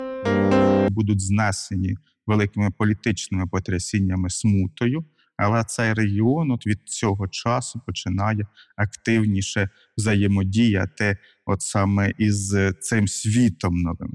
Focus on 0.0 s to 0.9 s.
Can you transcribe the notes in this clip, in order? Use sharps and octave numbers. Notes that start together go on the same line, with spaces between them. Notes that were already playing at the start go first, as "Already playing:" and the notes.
Already playing: C4
G2 A#3
C4